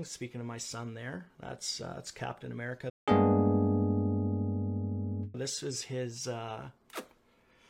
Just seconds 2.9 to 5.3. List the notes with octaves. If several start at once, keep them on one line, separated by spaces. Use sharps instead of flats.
G2 G#3 A#3 B3 D4 G#4